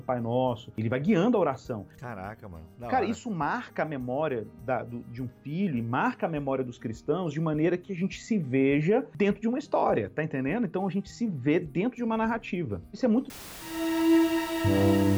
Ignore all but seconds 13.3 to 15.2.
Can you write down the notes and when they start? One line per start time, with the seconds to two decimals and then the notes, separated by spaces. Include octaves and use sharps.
13.54 E4 A#5
14.65 G2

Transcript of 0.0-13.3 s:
Pai Nosso. Ele vai guiando a oração. Caraca, mano. Cara, hora. isso marca a memória da- do- de um filho e marca a memória dos cristãos de maneira que a gente se veja dentro de uma história, tá entendendo? Então a gente se vê dentro de uma narrativa. Isso é muito